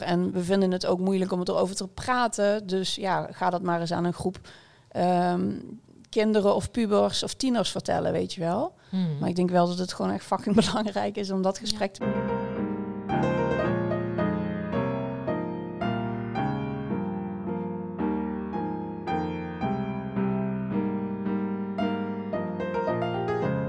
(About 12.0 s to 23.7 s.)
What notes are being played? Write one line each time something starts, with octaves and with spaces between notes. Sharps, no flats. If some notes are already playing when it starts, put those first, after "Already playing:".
C#2 C3 G3 A#3 C5
A#4
A#4
G#2 G3 A#3
D#2 C#3 F3 G#3 G5
C5
A#4
C5
D#5
A#2 F3 G#3 C#5
D#5
F2 D#3 G#3 D#5
C2 C3 G3 A#3 C#5
G#2 F3 A#3 D#5
C2 A#2 G3 A#3 F5
D#2 C#3 G#3 G5
G2 F3 A#3
G2 F3 A#3
D#2 D#3 G3 A#3
G#2 F3 A#3 G#5
F2 D#3 A#3 G5
C#2 C3 G3 G5
C2 C3 G3
G#2 G3 A#3
G#2 G3 A#3
G#2 G3 A#3 F5
G2 F3 A#3 D#5
C5
A#4
A#2 F3 A#3 D#5
F5
G4
G#4
F2 C#3 G#3 C5